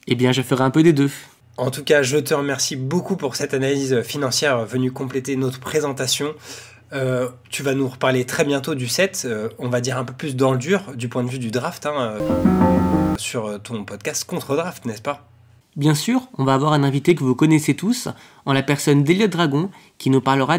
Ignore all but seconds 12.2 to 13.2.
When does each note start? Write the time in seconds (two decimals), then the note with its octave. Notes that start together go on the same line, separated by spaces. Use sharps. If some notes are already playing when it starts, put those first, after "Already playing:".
Already playing: D#3 C5
12.29 F2
12.45 F#3
12.61 F2
12.76 F2
12.92 D#3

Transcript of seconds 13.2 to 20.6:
sur ton podcast contre-draft, n'est-ce pas? Bien sûr, on va avoir un invité que vous connaissez tous, en la personne d'Eliot Dragon, qui nous parlera